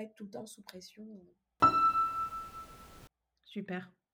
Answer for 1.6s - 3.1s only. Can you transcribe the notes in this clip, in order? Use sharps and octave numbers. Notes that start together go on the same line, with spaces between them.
E6